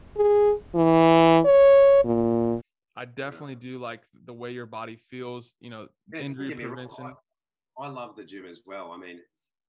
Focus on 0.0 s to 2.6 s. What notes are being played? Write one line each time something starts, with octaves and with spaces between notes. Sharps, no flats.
G#4
E3
C#5
A#2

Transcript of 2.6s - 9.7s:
I definitely do like the way your body feels. You know, yeah, injury prevention. I, I love the gym as well. I mean,